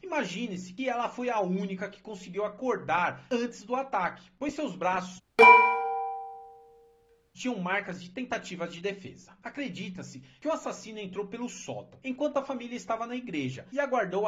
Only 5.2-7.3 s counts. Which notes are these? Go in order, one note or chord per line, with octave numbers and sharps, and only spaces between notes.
A#4 G5 B5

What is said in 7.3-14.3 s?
tinham marcas de tentativas de defesa. Acredita-se que o assassino entrou pelo sótão enquanto a família estava na igreja e aguardou